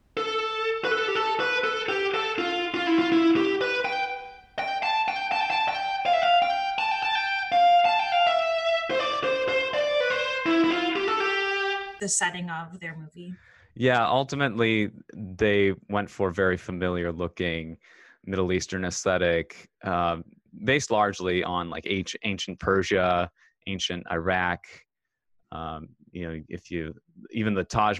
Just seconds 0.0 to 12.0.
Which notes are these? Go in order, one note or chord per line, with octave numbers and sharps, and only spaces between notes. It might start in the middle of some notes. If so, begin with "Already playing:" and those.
A4
B4
A4
G4
A4
B4
A4
G4
A4
F4
F4
E4
F4
E4
G4
B4
G5
G5
A5
G5
A5
G5
A5
G5
F5
E5
F5
G5
A5
G5
A5
G5
F5
A5
G5
F5
E5
C5
D5
C5
C5
D5
B4
C5
E4
E4
F4
G4
A4
G4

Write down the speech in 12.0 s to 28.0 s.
the setting of their movie. yeah ultimately they went for very familiar looking middle eastern aesthetic uh, based largely on like ancient, ancient persia ancient iraq um, you know if you even the taj